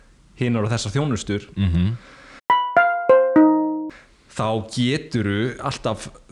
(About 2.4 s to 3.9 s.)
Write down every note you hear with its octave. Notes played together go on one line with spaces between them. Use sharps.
B5
F5
C5
D#4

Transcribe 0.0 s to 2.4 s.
hinnar og þessar þjónustur mm